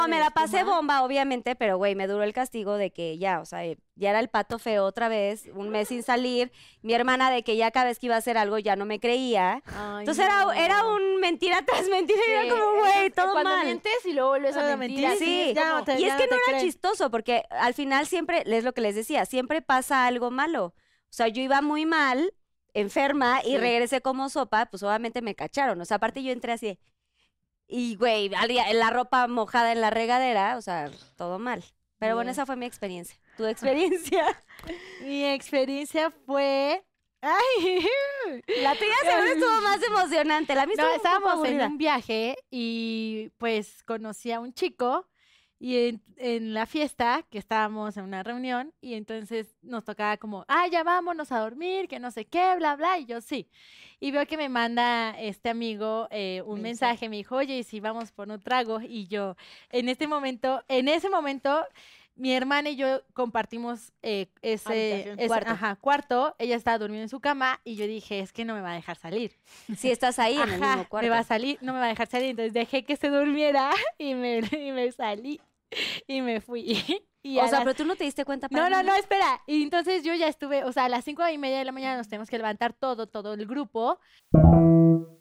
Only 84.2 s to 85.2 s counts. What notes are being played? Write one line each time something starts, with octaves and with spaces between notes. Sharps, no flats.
D#3
E2
E3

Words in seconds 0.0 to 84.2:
No, me la pasé espuma? bomba, obviamente, pero güey, me duró el castigo de que ya, o sea, eh, ya era el pato feo otra vez, un mes sin salir. Mi hermana de que ya cada vez que iba a hacer algo ya no me creía. Ay, Entonces no. era, era un mentira tras mentira, y Sí, era como, güey, todo Cuando mal. mientes y luego vuelves a mentir. así Sí, es como- ya te- y es ya que no era creen. chistoso, porque al final siempre, es lo que les decía, siempre pasa algo malo. sea, yo iba muy mal, enferma, y Sí. regresé como sopa, pues obviamente me cacharon. O sea, aparte yo entré así. Y, güey, la ropa mojada en la regadera, o sea, todo mal. Pero bueno, esa fue mi experiencia. ¿Tu experiencia? Mi experiencia fue. ¡Ay! La tuya seguro estuvo más emocionante. La mía No, estábamos en un viaje y pues conocí a un chico y en, en la fiesta que estábamos en una reunión y entonces nos tocaba como, ah, ya vámonos a dormir, que no sé qué, bla, bla, y yo sí. Y veo que me manda este amigo eh, un Mensaje. mensaje, me dijo, oye, ¿y si vamos por un trago? Y yo, en este momento, en ese momento... Mi hermana y yo compartimos eh, ese, ese- Cuarto. ajá, cuarto. Ella estaba durmiendo en su cama y yo dije, es que no me va a dejar salir. Si estás ahí en el Ajá, mismo cuarto. me va a salir, no me va a dejar salir, entonces dejé que se durmiera y me, y me salí y me fui. Y o sea, pero tú no te diste cuenta. no, para no, nada? no, espera. Y entonces yo ya estuve, o sea, a las cinco y media de la mañana nos tenemos que levantar todo, todo el grupo,